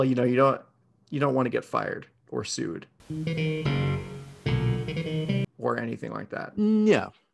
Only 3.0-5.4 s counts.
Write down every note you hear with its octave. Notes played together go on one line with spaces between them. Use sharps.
D#3
E3
D#3
F#1 F#2 C#3
B1 A#2 D3
D#3
E3
D#3
C3 G3